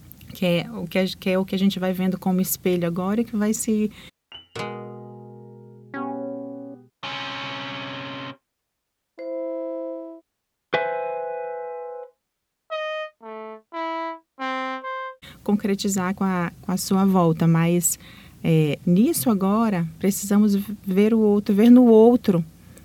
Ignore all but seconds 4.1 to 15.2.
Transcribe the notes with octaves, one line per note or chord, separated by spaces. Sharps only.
F7 F#7
B2 G#3 A#4
B3 C#4 G4
C3 C#4
E4 C5
B4 C5 E5 G#5
D#5
A3
E4
C4
C5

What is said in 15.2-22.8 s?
concretizar com a, com a sua volta. Mas é, nisso agora, precisamos ver o outro, ver no outro